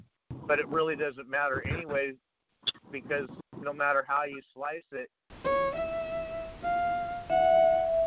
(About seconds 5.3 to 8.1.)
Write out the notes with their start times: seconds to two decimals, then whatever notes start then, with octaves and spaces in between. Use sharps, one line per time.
5.44 C#5
5.75 E5
6.63 F5
7.30 E5 F#5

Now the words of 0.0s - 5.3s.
But it really doesn't matter anyway because no matter how you slice it,